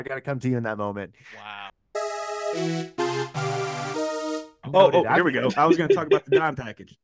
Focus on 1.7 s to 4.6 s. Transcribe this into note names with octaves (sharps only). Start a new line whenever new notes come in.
G#4 D#5 E5
E3 E4 F#4
C3 F4 G#4 A5 C6 G6
B2 D3 G4 F5 D6
D#4 A#4 D#5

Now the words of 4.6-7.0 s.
Oh, Noted. oh, here we go. I was going to talk about the dime package.